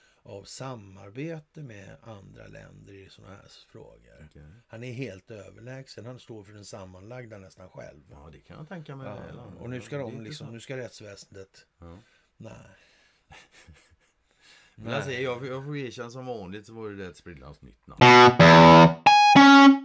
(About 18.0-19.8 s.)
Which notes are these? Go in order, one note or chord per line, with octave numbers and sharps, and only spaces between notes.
B2
E2
G#5
C#4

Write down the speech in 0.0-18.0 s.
av samarbete med andra länder i sådana här frågor. Okej. Han är helt överlägsen. Han står för den sammanlagda nästan själv. Ja, det kan jag tänka mig. Ja, och nu ska Det de liksom, nu ska rättsväsendet... Ja. Nej. Men alltså, jag, jag får erkänna som vanligt så var det ett sprillans nytt namn.